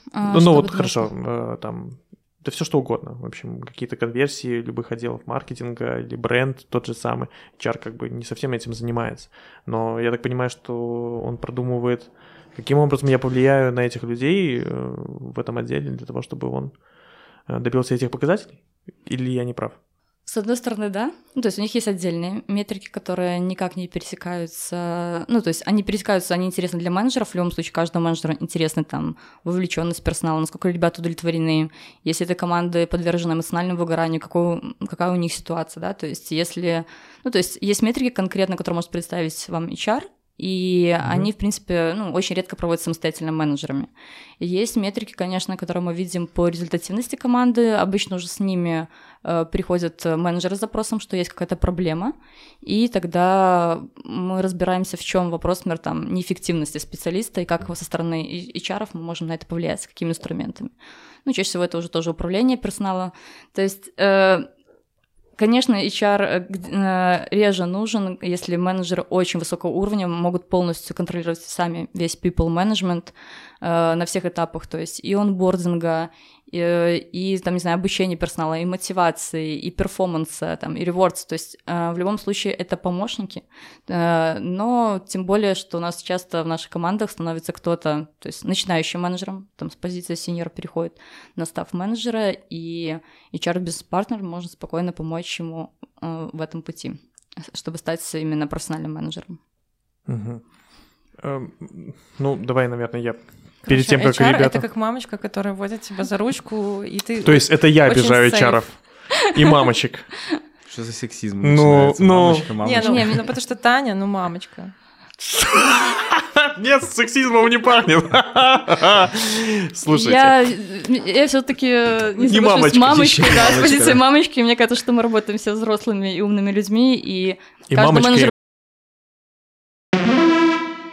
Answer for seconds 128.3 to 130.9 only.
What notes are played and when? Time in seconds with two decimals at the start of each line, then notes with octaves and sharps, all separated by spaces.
129.93 F#3
129.99 F3
130.05 A#3
130.11 C4
130.17 E4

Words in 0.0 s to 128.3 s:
а, Ну, ну вот хорошо, там, да все что угодно, в общем, какие-то конверсии любых отделов маркетинга или бренд тот же самый. HR как бы не совсем этим занимается. Но я так понимаю, что он продумывает, каким образом я повлияю на этих людей э, в этом отделе для того, чтобы он э, добился этих показателей? Или я не прав? С одной стороны, да. Ну, то есть у них есть отдельные метрики, которые никак не пересекаются. Ну, то есть они пересекаются, они интересны для менеджеров. В любом случае, каждому менеджеру интересна там вовлеченность персонала, насколько ребята удовлетворены. Если этой команды подвержены эмоциональному выгоранию, какой, какая у них ситуация, да. То есть если... Ну, то есть есть метрики конкретно, которые может представить вам HR, и Мгм. они, в принципе, ну, очень редко проводятся самостоятельно менеджерами. Есть метрики, конечно, которые мы видим по результативности команды. Обычно уже с ними э, приходят э, менеджеры с запросом, что есть какая-то проблема, и тогда мы разбираемся, в чем вопрос, например, там, неэффективности специалиста, и как со стороны HR мы можем на это повлиять, с какими инструментами. Ну, чаще всего это уже тоже управление персонала. То есть э, Конечно, HR э, э, реже нужен, если менеджеры очень высокого уровня могут полностью контролировать сами весь people management на всех этапах, то есть и онбординга, и, и там, не знаю, обучение персонала, и мотивации, и перформанса, там, и ревордс. То есть э, в любом случае это помощники. Э, но тем более, что у нас часто в наших командах становится кто-то, то есть начинающим менеджером, там с позиции сеньора переходит на став менеджера, и HR-бизнес-партнер может спокойно помочь ему э, в этом пути, чтобы стать именно профессиональным менеджером. Угу. Ну, давай, наверное, я Перед тем, как HR ребята... это как мамочка, которая водит тебя за ручку, и ты... То есть это я обижаю HR и мамочек. Что за сексизм Ну, ну... Мамочка, мамочка. Не, ну, ну потому что Таня, ну мамочка. Нет, сексизмом не пахнет. Слушайте. Я, я все-таки не, Не соглашусь с мамочка, мамочкой, да, с мамочка, позиции мамочки. Мне кажется, что мы работаем все взрослыми и умными людьми, и, И каждый мамочка менеджер